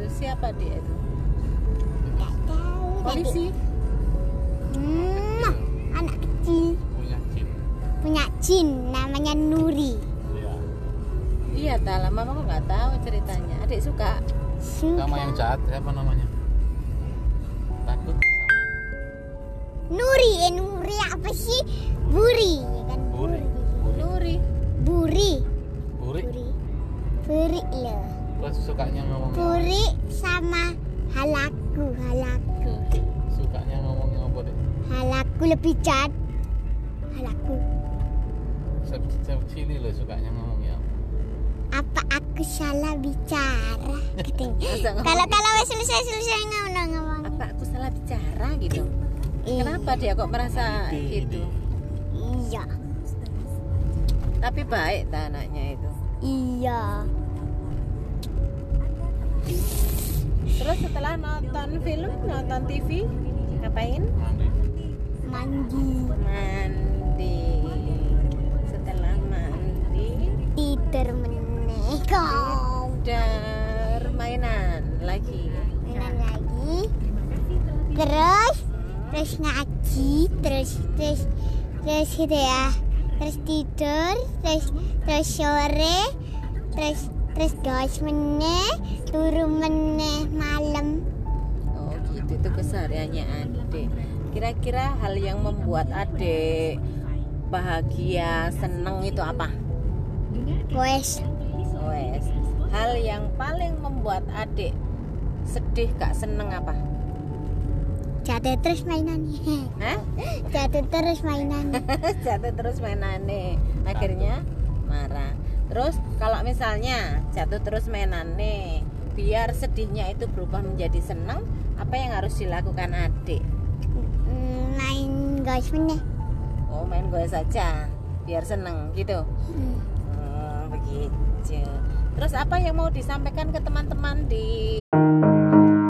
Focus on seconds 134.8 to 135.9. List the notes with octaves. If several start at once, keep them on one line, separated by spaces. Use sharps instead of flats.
D#3
G#2
G#2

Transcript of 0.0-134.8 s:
Siapa dia itu polisi. Hmm, anak kecil. Punya jin. Punya jin namanya Nuri. Ya iya tahu mama kok nggak tahu ceritanya. Adik suka? Suka. Sama yang jahat siapa namanya? Takut sama Nuri eh Nuri apa sih? Buri. Ya kan Buri. Nuri. Buri. Buri? Buri. Buri loh terus sukanya ngomong Buri sama halaku halaku sukanya ngomongnya apa deh jahat halaku Chef, Chef Cili loh sukanya ngomongnya apa? apa aku salah bicara? Katanya ngomong? Kalau gitu? kalau wes selesai selesai ngomong ngomong. Apa aku salah bicara gitu? Iya. kenapa dia kok merasa gitu? Iya. Tapi baik tak anaknya itu. Iya. Terus setelah nonton film nonton TV ngapain? Mandi mandi. Mandi. Setelah mandi. Tidur meneh kau dar mainan lagi. Mainan lagi. Terus terus ngaji terus terus terus gitu ya. Terus tidur terus terus sore terus terus guys meneh turun meneh malam. Oh gitu. Itu kesehariannya adik kira-kira hal yang membuat adik bahagia seneng itu apa wes Wes. Hal yang paling membuat adik sedih gak seneng apa? jatuh terus mainannya Hah? jatuh terus mainannya jatuh terus mainannya. Akhirnya marah. Terus kalau misalnya jatuh terus mainannya, biar sedihnya itu berubah menjadi seneng, apa yang harus dilakukan adik? Guys meneh Oh main gue saja, biar seneng gitu. Hmm. Hmm, begitu. Terus apa yang mau disampaikan ke teman-teman di